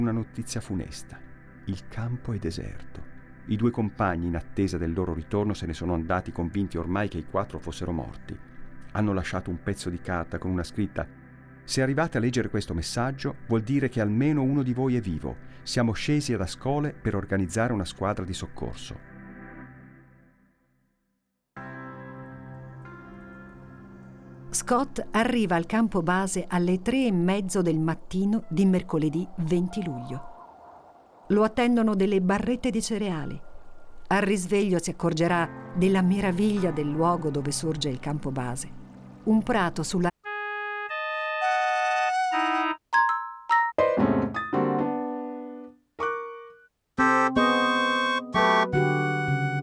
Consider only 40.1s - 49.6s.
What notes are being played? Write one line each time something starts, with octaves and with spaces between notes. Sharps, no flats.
G#4
D#5 A5
F#5
D#4 E4 A#5
A#5 C6 G#6
E6
A#5 E6 A#6
B4 C5 D5 D#5 C6
E2 G#2 C3 A3 C4 C#4
D#6 A6
D3 G3 A#3 C4 F#4
B3 D4
A#4 C#6 D6 F#6
C4 G4 A4 C5
B3 G#4 C5 D#5 C#6
F#3 A3 G4 B4 C#6
D3 F#4 G4 F#5
C#3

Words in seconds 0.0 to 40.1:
una notizia funesta. Il campo è deserto. I due compagni, in attesa del loro ritorno, se ne sono andati convinti ormai che i quattro fossero morti. Hanno lasciato un pezzo di carta con una scritta Se arrivate a leggere questo messaggio, vuol dire che almeno uno di voi è vivo. Siamo scesi ad Ascole per organizzare una squadra di soccorso. Scott arriva al campo base alle tre e mezzo del mattino di mercoledì 20 luglio. Lo attendono delle barrette di cereali. Al risveglio si accorgerà della meraviglia del luogo dove sorge il campo base. Un prato sulla